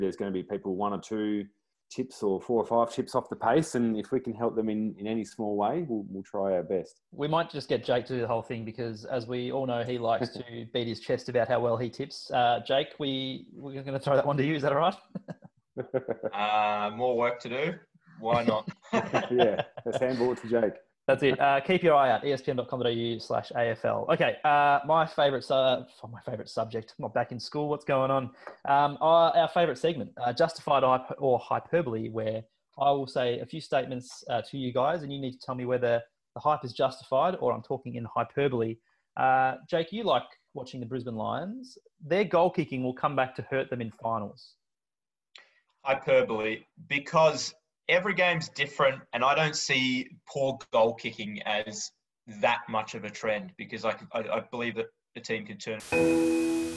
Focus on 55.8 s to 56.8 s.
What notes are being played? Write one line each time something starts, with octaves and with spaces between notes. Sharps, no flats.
E2 E3 B4 D#7